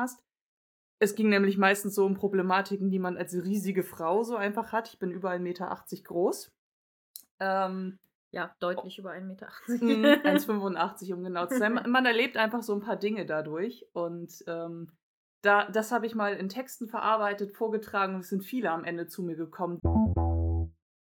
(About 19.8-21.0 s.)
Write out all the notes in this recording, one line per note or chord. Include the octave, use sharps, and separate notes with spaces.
E2
A3
F2
E2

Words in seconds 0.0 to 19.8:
hast. Es ging nämlich meistens so um Problematiken, die man als riesige Frau so einfach hat. Ich bin über 1,80 Meter groß. Ähm, Ja, deutlich über 1,80 Meter. Mm, 1,85 um genau zu sein. Man man erlebt einfach so ein paar Dinge dadurch. Und ähm, da, das habe ich mal in Texten verarbeitet, vorgetragen und es sind viele am Ende zu mir gekommen.